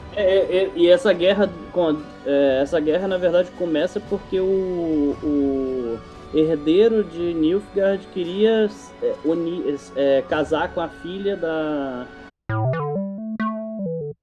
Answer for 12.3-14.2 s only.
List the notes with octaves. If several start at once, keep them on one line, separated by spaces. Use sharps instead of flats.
A2
C3
E3
D3
G3
A3
A3
G3
E3
D3